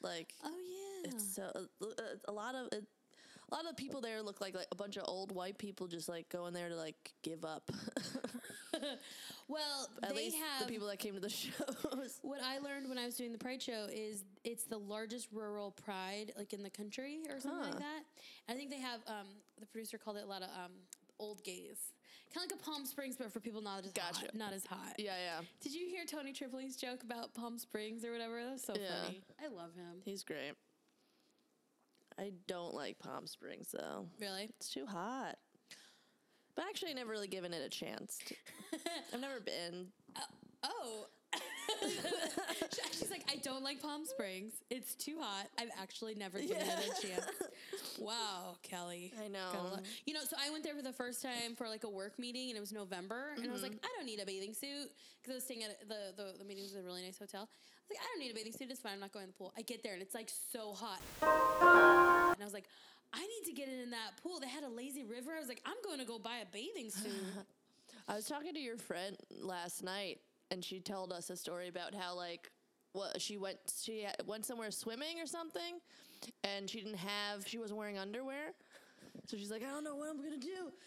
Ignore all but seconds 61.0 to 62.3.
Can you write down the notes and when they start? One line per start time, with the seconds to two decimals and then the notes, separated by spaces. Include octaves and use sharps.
61.22 D#4 C5
61.61 F4 C#5 F5
61.73 D#4 G5 G#5 C6
62.08 C#6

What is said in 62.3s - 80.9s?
And I was like, I need to get in that pool. They had a lazy river. I was like, I'm going to go buy a bathing suit. I was talking to your friend last night, and she told us a story about how like what she went she went somewhere swimming or something, and she didn't have she wasn't wearing underwear, So she's like, I don't know what I'm gonna do.